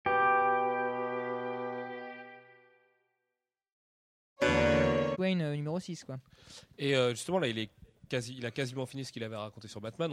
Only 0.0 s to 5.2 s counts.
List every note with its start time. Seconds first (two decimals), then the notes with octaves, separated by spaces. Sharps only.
0.06 B2 G4
4.42 E2 B2 D3 A#3 D4 C#5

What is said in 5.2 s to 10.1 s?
Wayne euh, numéro 6 quoi. Et justement, là, il, est quasi, il a quasiment fini ce qu'il avait raconté sur Batman.